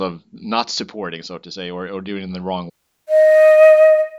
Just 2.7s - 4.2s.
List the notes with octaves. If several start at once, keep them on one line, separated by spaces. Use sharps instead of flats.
D#5